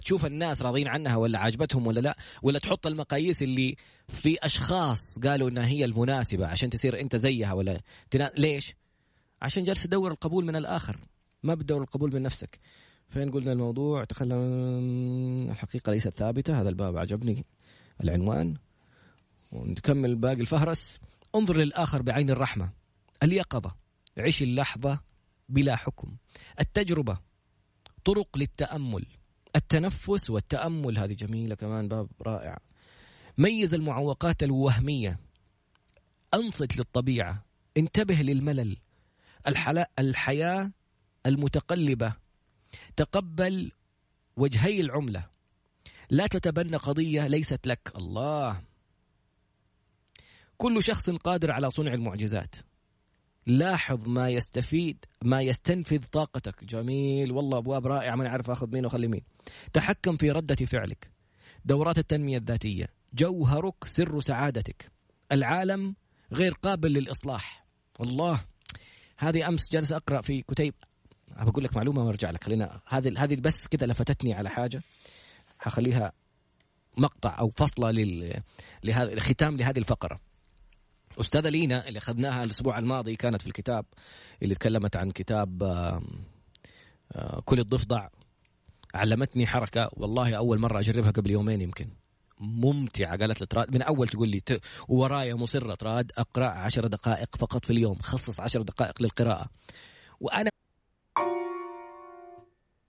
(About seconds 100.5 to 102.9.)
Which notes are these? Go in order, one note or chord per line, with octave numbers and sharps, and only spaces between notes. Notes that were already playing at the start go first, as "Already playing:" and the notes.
F4 F#4 D5 A#5 C#6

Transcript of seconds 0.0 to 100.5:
تشوف الناس راضيين عنها ولا عاجبتهم ولا لا ولا تحط المقاييس اللي في أشخاص قالوا إنها هي المناسبة عشان تصير أنت زيها ولا تنا... ليش؟ عشان جالس تدور القبول من الآخر. ما بتدور القبول من نفسك. فين قلنا الموضوع؟ تخلى الحقيقة ليست ثابتة. هذا الباب عجبني العنوان. ونكمل باقي الفهرس. انظر للآخر بعين الرحمة. اليقظة. عش اللحظة بلا حكم. التجربة. طرق للتأمل. التنفس والتأمل. هذه جميلة كمان باب رائع. ميز المعوقات الوهمية. أنصت للطبيعة. انتبه للملل. الحياة المتقلبة. تقبل وجهي العملة. لا تتبنى قضية ليست لك. الله. كل شخص قادر على صنع المعجزات. لاحظ ما يستفيد ما يستنفذ طاقتك. جميل. والله أبواب رائعة. ما عارف أخذ مين وأخلي مين. تحكم في ردة فعلك. دورات التنمية الذاتية. جوهرك سر سعادتك. العالم غير قابل للإصلاح. الله. هذه أمس جالس أقرأ في كتيب بقول لك معلومة وأرجع لك. خلينا هذه هذه بس كذا لفتتني على حاجة. حخليها مقطع أو فصلة لل... لهذا ختام لهذه الفقرة. أستاذة لينا اللي أخذناها الأسبوع الماضي كانت في الكتاب اللي تكلمت عن كتاب كل الضفدع. علمتني حركة. والله أول مرة أجربها قبل يومين يمكن. ممتعة. قالت لي تراد من أول تقول لي ورايا مصرة تراد أقرأ عشر دقائق فقط في اليوم. خصص عشر دقائق للقراءة. وأنا